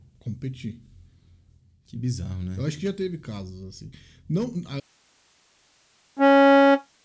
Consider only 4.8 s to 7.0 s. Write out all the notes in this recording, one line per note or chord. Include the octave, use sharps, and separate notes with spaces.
C#4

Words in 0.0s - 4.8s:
competir. Que bizarro, né? Eu acho que já teve casos assim. Não,